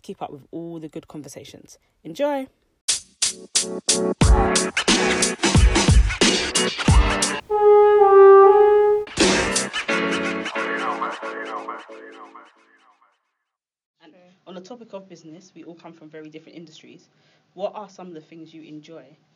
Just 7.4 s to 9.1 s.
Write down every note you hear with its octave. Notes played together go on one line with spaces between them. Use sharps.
G#4
G4
G#4